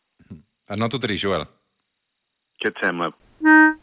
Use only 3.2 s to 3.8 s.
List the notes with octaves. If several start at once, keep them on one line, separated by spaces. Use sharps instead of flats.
D#4